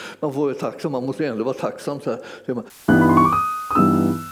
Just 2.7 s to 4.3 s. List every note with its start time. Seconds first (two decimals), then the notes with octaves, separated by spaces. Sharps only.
2.88 G2 E3 G3 B3 D#4 F#6
3.01 B5
3.09 C6
3.17 C#6
3.25 D6
3.32 D#6
3.71 D#6
3.75 G2 E3 G3 B3 D#4 E6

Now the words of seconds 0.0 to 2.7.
Man får vara tacksam, man måste ändå vara tacksam. Så här.